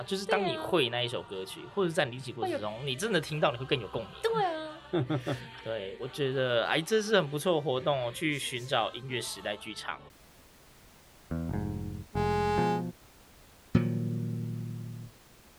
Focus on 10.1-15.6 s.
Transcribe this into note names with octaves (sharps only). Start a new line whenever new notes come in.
E2
F1 G#2
F1 G#3
B2 F3
A#2 D#3 F3 F#3